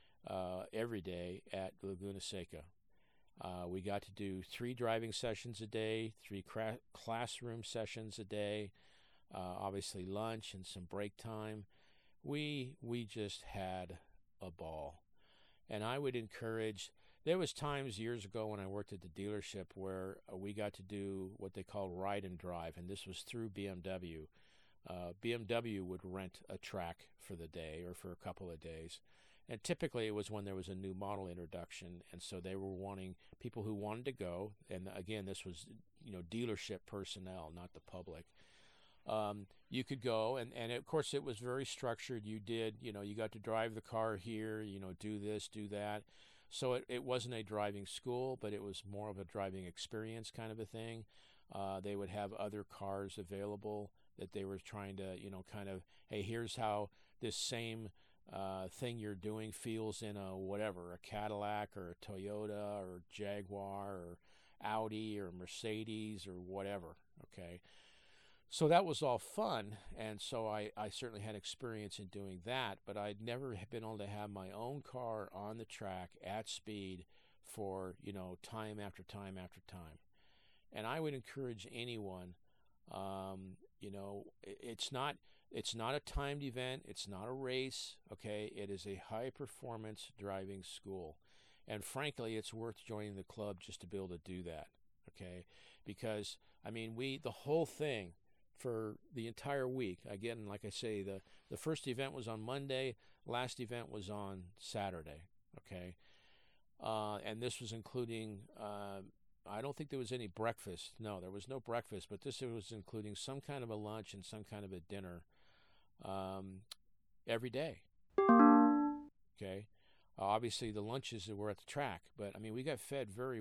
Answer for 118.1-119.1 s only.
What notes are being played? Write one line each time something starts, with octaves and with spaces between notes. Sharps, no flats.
G4
A#3
D4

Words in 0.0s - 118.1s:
uh, every day at Laguna Seca. Uh, we got to do three driving sessions a day, three cra- classroom sessions a day, uh, obviously lunch and some break time. We we just had a ball, and I would encourage. There was times years ago when I worked at the dealership where uh, we got to do what they call ride and drive, and this was through BMW. Uh, BMW would rent a track for the day or for a couple of days. And typically it was when there was a new model introduction. And so they were wanting people who wanted to go. And again, this was, you know, dealership personnel, not the public. Um, you could go and, and of course it was very structured you did you know you got to drive the car here you know do this do that so it, it wasn't a driving school but it was more of a driving experience kind of a thing. Uh, they would have other cars available that they were trying to you know kind of hey here's how this same uh, thing you're doing feels in a whatever a cadillac or a toyota or jaguar or audi or mercedes or whatever okay so that was all fun and so I, I certainly had experience in doing that but i'd never been able to have my own car on the track at speed for you know time after time after time. And i would encourage anyone um, you know it's not it's not a timed event it's not a race okay? It is a high performance driving school and frankly it's worth joining the club just to be able to do that okay? Because i mean we the whole thing for the entire week. Again, like I say, the, the first event was on Monday, last event was on Saturday. Okay. Uh, and this was including, uh, I don't think there was any breakfast. No, there was no breakfast, but this was including some kind of a lunch and some kind of a dinner um, every day.